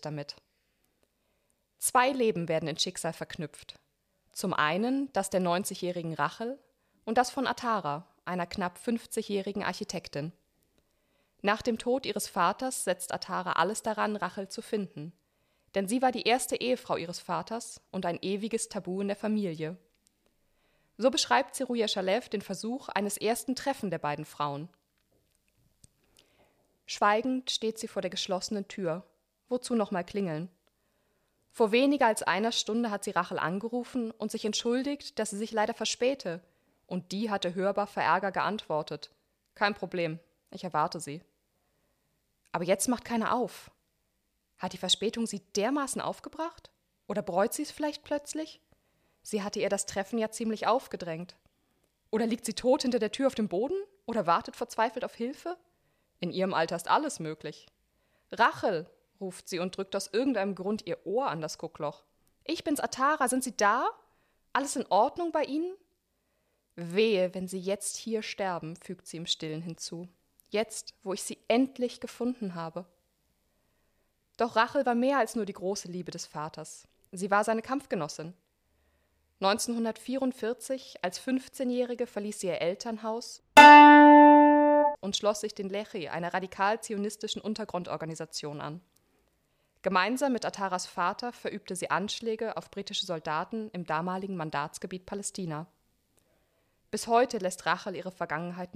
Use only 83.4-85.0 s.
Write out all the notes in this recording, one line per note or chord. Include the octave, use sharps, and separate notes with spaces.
D4